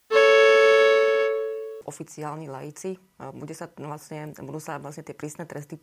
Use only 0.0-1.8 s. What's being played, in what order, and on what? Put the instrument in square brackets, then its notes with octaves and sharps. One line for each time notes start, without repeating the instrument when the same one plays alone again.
[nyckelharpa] A4 C#5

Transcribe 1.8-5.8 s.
oficiálni laici, bude sa vlastne, budú sa vlastne tie prísne tresty